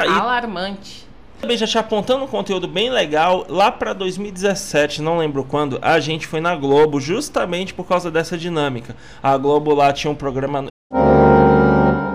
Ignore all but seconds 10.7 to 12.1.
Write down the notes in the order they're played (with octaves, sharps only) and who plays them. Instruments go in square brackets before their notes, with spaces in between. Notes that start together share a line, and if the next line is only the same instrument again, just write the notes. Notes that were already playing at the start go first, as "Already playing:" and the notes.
[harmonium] D2 C#3 G3 C4 A#4